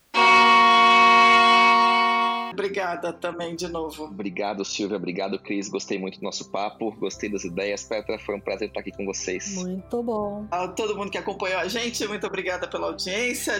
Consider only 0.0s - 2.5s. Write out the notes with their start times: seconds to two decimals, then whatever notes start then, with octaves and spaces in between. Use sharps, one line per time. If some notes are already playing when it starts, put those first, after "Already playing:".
0.14 A#3 F#4